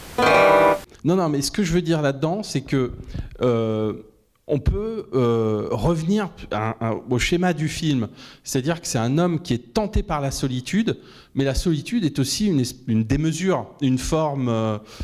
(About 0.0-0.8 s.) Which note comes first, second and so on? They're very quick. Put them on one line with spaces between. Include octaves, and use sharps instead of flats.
B3 D#3 E3 D4 G3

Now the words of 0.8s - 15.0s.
non, non, mais ce que je veux dire là-dedans, c'est que on peut euh, revenir au schéma du film, c'est-à-dire que c'est un homme qui est tenté par la solitude, mais la solitude est aussi une, démesure, une forme, euh,